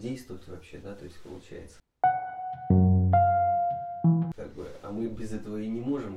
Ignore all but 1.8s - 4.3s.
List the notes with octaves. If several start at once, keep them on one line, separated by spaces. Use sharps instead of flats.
F#5
F#2
F5
E3